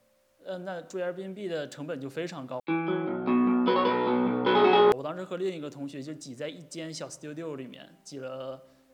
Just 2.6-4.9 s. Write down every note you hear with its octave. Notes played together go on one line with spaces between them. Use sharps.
E3
F#3
B1
B2
B1
F#3 B4
C#5
B1 B4
B2
B1
F#3 B4
G#4
B1 F#4
G#4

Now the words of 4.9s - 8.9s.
我当时和另一个同学就挤在一间小 studio 里面，挤了